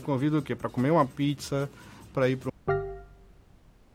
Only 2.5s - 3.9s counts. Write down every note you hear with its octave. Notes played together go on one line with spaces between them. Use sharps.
G1 G4 F5 F6 A#6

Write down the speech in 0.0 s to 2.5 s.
convida o quê? Para comer uma pizza, para ir para